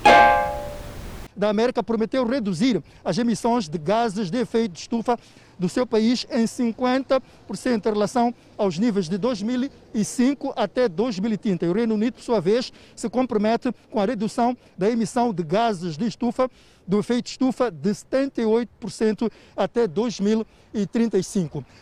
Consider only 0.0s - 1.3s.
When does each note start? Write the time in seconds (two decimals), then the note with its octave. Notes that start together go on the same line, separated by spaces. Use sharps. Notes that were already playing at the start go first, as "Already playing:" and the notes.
0.05 C5 D5 F5 G#5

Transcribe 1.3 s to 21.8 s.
da América prometeu reduzir as emissões de gases de efeito de estufa do seu país em 50% em relação aos níveis de 2005 até 2030. E o Reino Unido, por sua vez, se compromete com a redução da emissão de gases de estufa do efeito estufa de 78% até 2035.